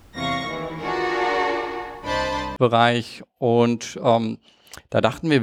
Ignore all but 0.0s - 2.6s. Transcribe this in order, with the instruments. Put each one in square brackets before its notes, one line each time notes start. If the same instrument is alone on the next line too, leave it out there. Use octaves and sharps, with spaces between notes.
[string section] E2 C3 F5 C#6 A#6
D#2 D#3 E3
D4 F4 F#4 G#4 A#4
C2 D4 C5 D#5 A5 B5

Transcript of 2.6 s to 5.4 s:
Bereich und ähm, da dachten wir,